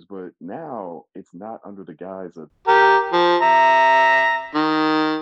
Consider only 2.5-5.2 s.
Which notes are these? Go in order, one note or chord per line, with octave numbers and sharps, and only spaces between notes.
G4 A#4
F3
E5 A#5
D#3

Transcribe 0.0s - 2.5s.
but now it's not under the guise of